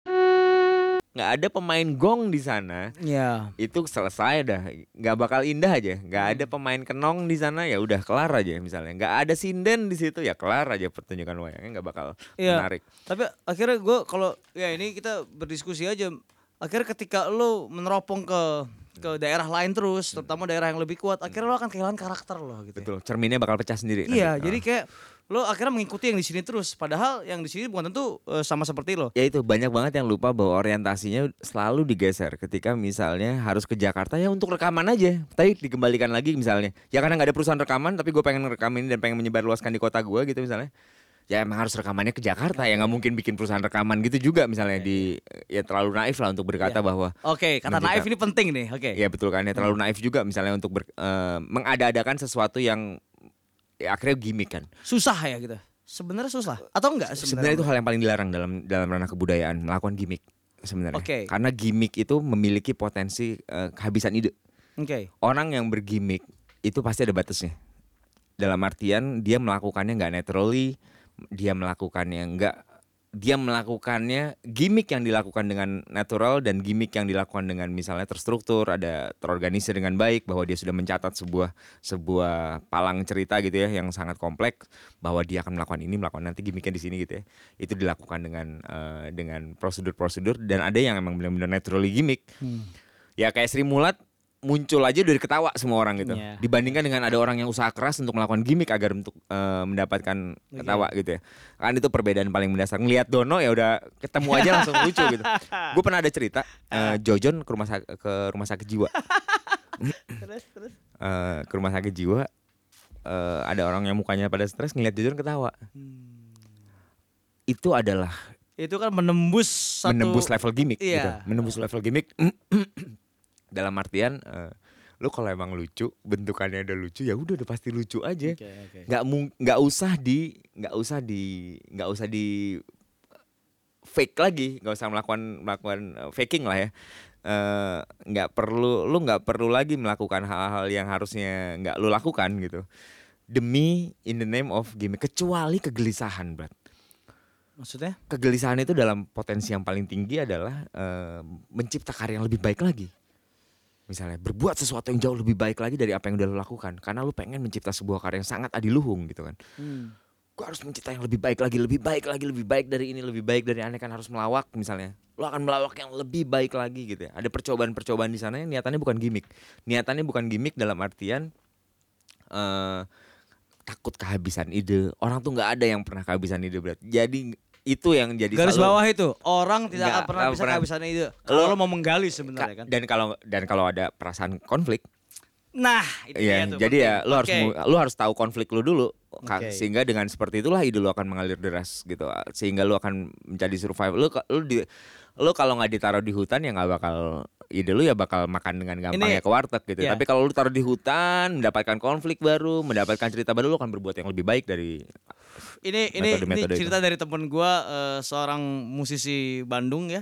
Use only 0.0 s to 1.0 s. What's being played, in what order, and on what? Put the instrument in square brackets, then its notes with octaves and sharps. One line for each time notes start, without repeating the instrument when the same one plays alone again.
[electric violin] F#4